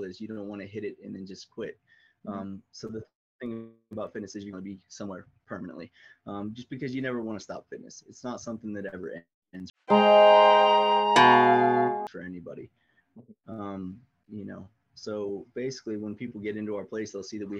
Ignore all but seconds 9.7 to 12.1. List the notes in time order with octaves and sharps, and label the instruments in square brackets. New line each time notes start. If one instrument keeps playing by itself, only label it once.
[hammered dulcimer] G#3 [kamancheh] C5 G5 [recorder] A#5
[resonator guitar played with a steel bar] B2 [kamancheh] F5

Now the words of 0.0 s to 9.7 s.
is. You don't want to hit it and then just quit. Mm-hmm. Um, so the thing about fitness is you're going to be somewhere permanently. Um, just because you never want to stop fitness, it's not something that ever ends